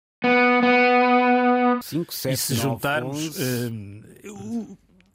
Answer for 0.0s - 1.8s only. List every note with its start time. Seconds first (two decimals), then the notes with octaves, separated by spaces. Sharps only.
0.24 B3
0.63 B3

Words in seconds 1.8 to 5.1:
5, 7, E se juntarmos. hum, eu-